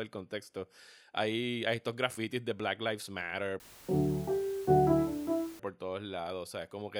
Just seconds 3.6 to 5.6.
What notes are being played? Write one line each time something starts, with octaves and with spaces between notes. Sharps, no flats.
D2 D3 F#3
G4
D2 D3 F#3 F#4
E4
D4
E4